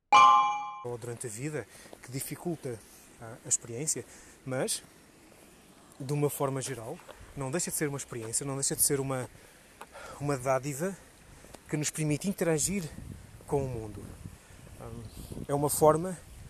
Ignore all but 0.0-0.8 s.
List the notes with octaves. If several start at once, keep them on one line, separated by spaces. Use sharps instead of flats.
G#5 C6 D6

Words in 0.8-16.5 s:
ou durante a vida que dificulta a, experiência, mas de uma forma geral, não deixa de ser uma experiência, não deixa de ser uma, uma dádiva que nos permite interagir com o mundo. é uma forma